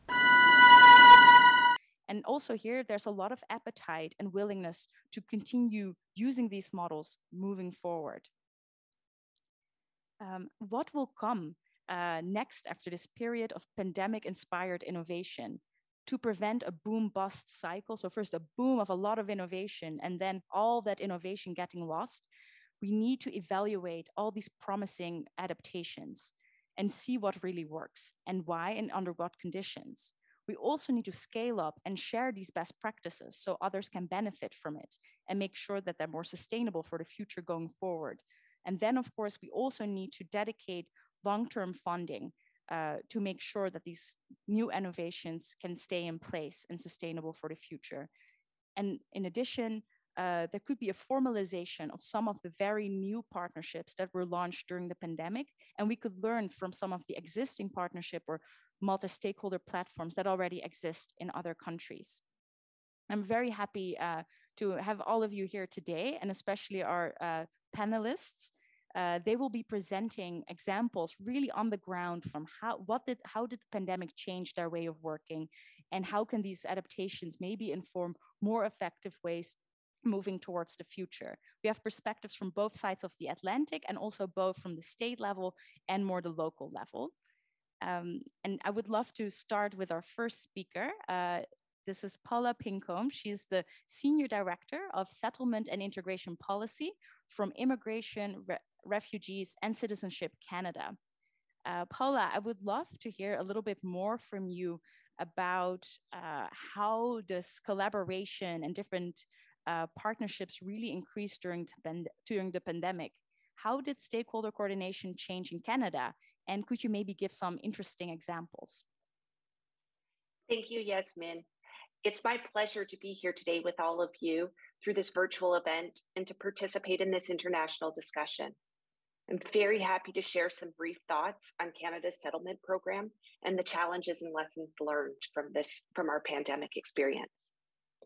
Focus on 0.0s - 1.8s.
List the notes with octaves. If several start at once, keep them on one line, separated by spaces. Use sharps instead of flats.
B5 F#6